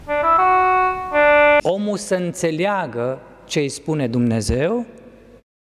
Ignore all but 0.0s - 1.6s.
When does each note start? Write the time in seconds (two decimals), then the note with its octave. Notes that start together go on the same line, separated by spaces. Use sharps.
0.09 D4
0.23 E4
0.38 F#4
1.13 D4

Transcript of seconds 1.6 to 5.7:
omul să înțeleagă ce îi spune Dumnezeu